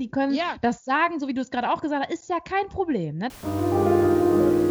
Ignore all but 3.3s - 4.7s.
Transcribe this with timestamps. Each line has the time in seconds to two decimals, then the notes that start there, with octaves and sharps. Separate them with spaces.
3.43 G2 D#4
3.59 F4
3.72 D#3 G#3 G4
3.86 F4
4.02 G2 D#4
4.21 F4
4.30 D#3 G#3
4.40 C#4